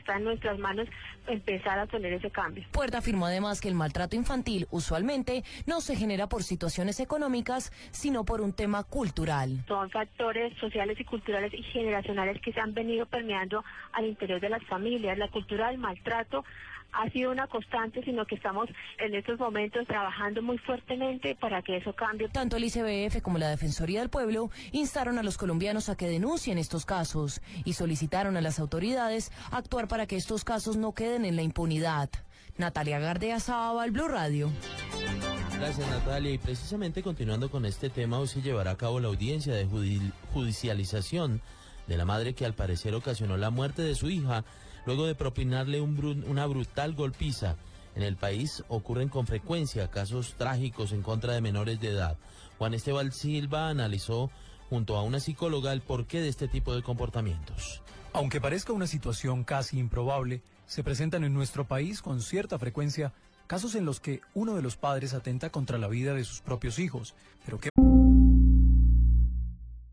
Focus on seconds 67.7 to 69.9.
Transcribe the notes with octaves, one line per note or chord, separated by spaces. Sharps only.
A#1 C4